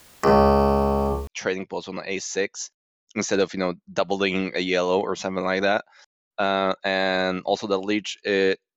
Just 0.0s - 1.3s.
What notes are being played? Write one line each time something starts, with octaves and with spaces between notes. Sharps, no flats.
C#2